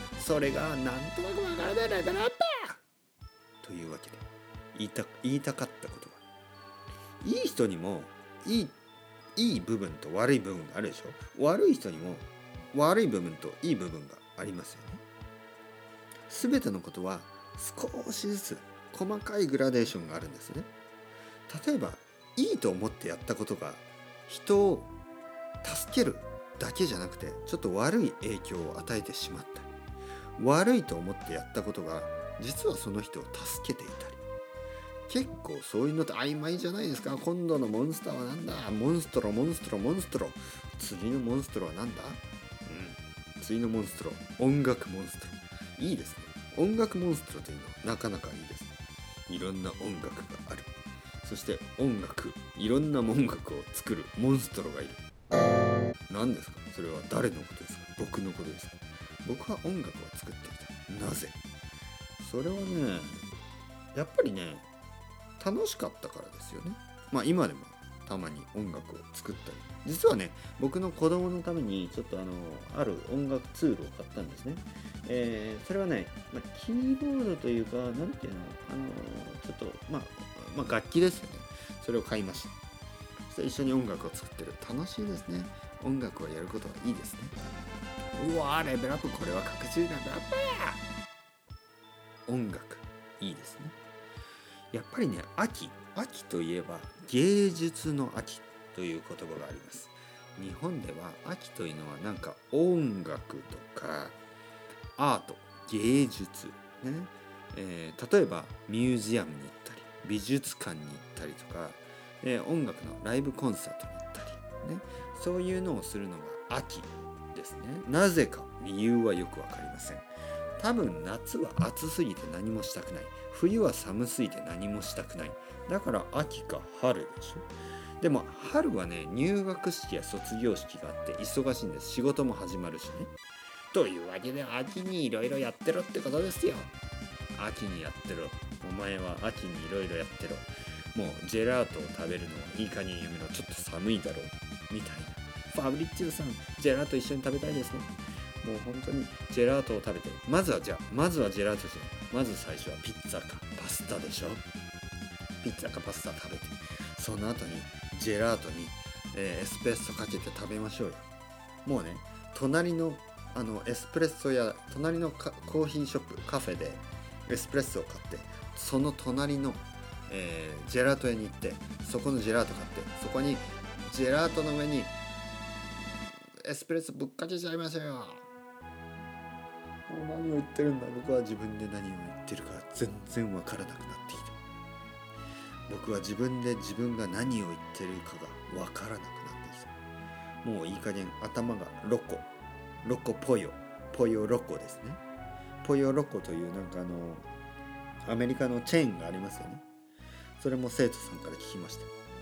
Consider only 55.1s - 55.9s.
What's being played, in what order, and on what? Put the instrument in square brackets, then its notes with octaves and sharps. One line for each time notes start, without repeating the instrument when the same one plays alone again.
[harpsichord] F2 E3 F3 [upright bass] G#2 [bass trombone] B2 [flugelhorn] D5